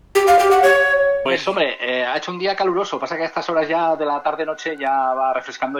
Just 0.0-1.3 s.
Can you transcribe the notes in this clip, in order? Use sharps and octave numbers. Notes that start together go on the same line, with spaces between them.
G4
F5
G4
F#5
C#5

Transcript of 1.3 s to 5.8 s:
Pues hombre, eh, ha hecho un día caluroso, pasa que a estas horas ya de la tarde-noche ya va refrescando